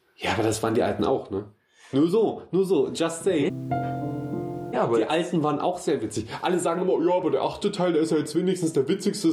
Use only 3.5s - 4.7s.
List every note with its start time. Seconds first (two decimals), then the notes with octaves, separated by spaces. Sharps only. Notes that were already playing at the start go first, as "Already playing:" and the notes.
Already playing: C3 E3
3.70 F1 F5
4.01 D3
4.33 F3